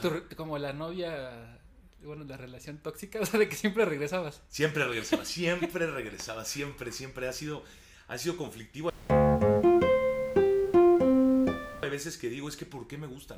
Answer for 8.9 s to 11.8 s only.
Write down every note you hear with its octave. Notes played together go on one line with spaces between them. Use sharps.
D2
G#2
F4
C5
G4
F4
C4
D5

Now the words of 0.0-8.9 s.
Como, como la novia, bueno, la relación tóxica, o sea, de que siempre regresabas. Siempre regresaba, siempre regresaba, siempre, siempre. Ha sido, ha sido conflictivo.